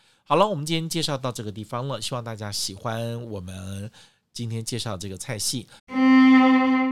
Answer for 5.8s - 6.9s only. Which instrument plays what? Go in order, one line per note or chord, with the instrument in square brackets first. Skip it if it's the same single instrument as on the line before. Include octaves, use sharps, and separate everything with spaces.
[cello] C4